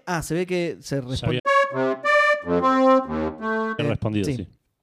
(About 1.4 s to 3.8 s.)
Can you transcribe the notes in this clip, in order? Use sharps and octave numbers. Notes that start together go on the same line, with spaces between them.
C#5
C3
D5
F2
C4
D#2
A3